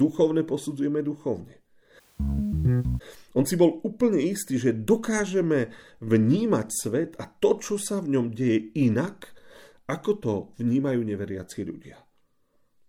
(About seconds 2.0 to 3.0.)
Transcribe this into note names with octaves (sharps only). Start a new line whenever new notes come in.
C#2
G#3
D#2
B2
B1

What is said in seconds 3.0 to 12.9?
On si bol úplne istý, že dokážeme vnímať svet a to, čo sa v ňom deje inak, ako to vnímajú neveriaci ľudia.